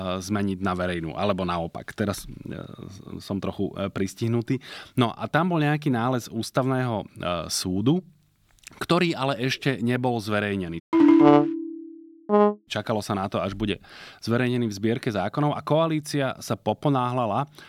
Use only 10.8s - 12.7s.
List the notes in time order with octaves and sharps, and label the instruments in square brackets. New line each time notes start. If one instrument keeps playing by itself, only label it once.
[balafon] E4
D4
E4
[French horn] D3 [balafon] E4
[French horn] G#3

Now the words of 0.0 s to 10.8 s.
zmeniť na verejnú, alebo naopak. Teraz e, som trochu pristihnutý. No a tam bol nejaký nález ústavného súdu, ktorý ale ešte nebol zverejnený.